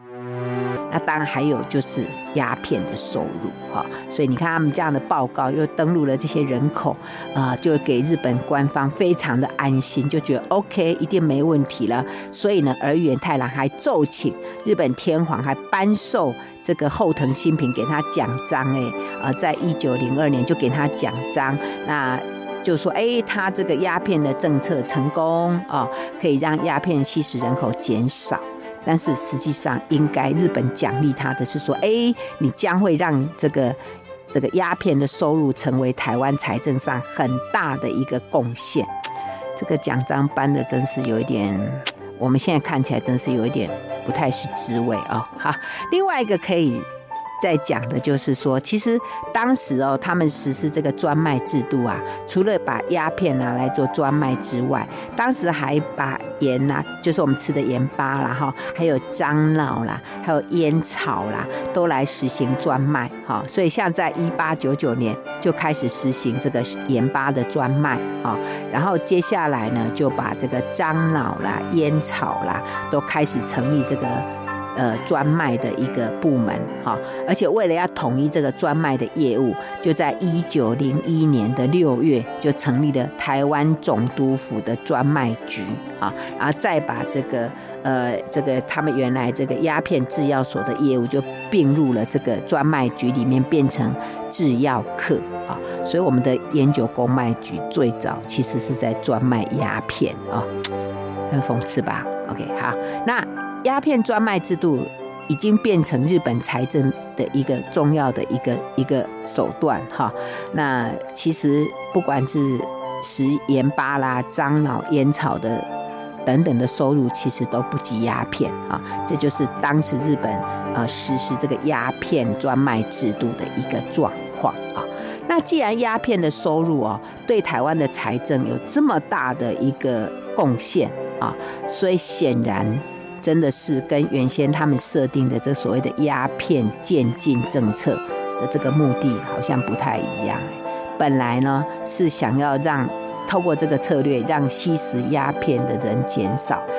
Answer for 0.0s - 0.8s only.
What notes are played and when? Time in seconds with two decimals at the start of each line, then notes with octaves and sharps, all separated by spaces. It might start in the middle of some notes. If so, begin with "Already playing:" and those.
Already playing: B2
0.27 G4